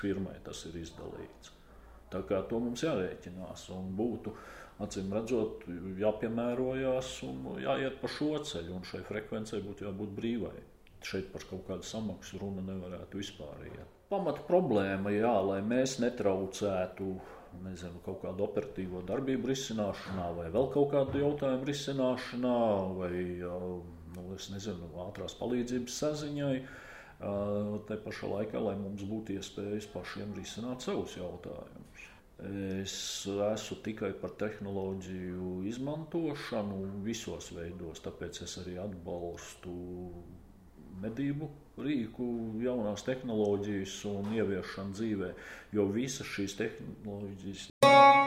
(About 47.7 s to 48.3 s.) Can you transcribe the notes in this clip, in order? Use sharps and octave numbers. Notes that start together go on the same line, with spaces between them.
C#4